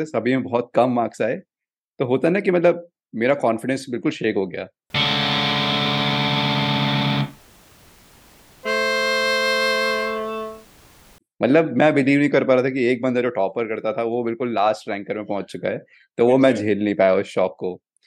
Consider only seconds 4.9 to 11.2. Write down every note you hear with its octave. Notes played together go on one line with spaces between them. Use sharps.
C#2 D3
A3 C5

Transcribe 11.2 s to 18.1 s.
मतलब मैं बिलीव नहीं कर पा रहा था कि एक बंदा जो टॉपर करता था वो बिल्कुल लास्ट रैंकर में पहुँच चुका है तो वो मैं अच्छा। झेल नहीं पाया उस शॉक को।